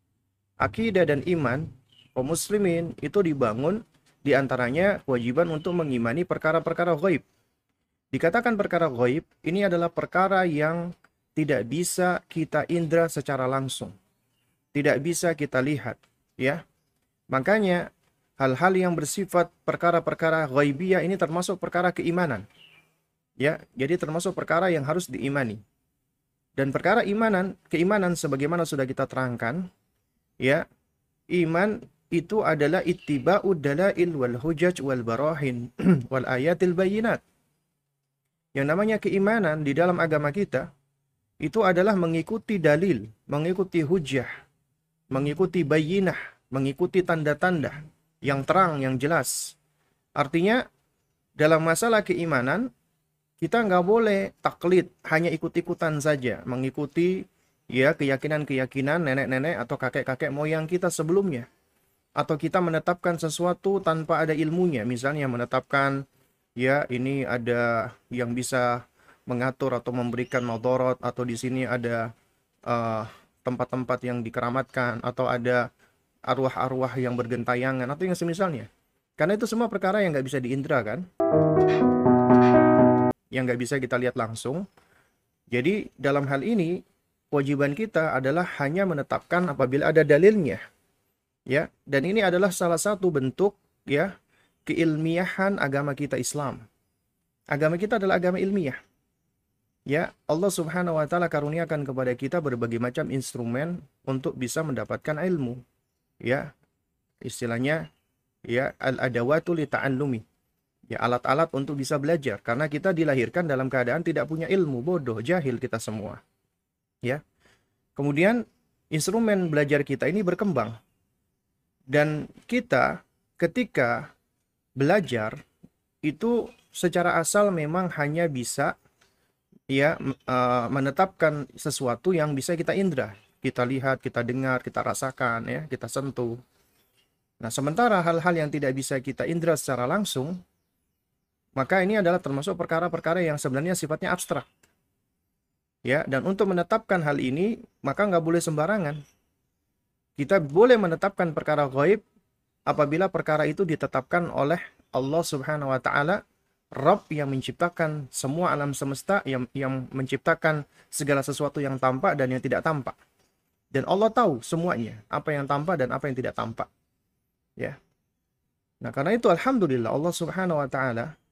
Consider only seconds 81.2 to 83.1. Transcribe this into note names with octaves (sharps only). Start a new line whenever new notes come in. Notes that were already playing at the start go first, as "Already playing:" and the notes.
Already playing: E4 G4
D#3
F#4
B3
B2
B2
D#4
B2